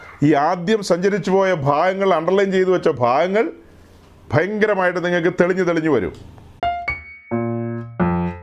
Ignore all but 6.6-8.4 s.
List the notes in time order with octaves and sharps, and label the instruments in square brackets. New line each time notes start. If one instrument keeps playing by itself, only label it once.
[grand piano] F5
C#7
A#2
F2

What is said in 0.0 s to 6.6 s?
ഈ ആദ്യം സഞ്ചരിച്ചു പോയ ഭാഗങ്ങൾ അണ്ടർലൈൻ ചെയ്തു വെച്ച ഭാഗങ്ങൾ ഭയങ്കരമായിട്ട് നിങ്ങൾക്ക് തെളിഞ്ഞു തെളിഞ്ഞു വരും.